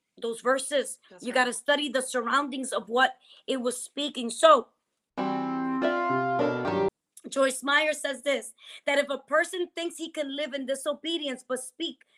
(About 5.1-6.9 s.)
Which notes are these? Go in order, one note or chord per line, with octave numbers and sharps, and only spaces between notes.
E3 G3 C4 F#4
C4 F4 D5 E5
C3
B2 D4 A4 A#4 C#5
G2 D#3 F#3 F4 G4